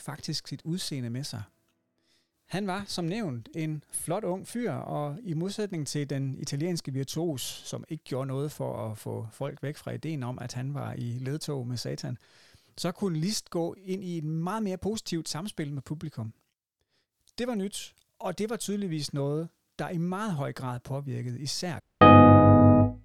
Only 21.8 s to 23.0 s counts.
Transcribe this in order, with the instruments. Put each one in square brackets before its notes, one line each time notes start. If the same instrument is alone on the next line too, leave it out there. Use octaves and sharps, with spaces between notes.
[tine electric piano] G1 G#2 B3 D#5 G#5 D#6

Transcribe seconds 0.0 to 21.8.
faktisk sit udseende med sig. Han var, som nævnt, en flot ung fyr, og i modsætning til den italienske virtuos, som ikke gjorde noget for at få folk væk fra ideen om, at han var i ledtog med satan, så kunne List gå ind i et meget mere positivt samspil med publikum. Det var nyt, og det var tydeligvis noget, der i meget høj grad påvirkede især